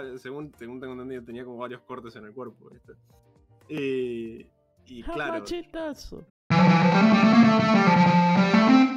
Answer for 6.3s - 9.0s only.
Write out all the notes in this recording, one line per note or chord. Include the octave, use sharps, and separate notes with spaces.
E3
F3
E3
F3
G3
A3
G3
A3
A#3
A3
A3
G3
F3
F3
F3
G3
A3
C4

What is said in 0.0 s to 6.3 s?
según, según tengo entendido, tenía como varios cortes en el cuerpo, ¿viste? Y, y ¡Ah, claro, machetazo!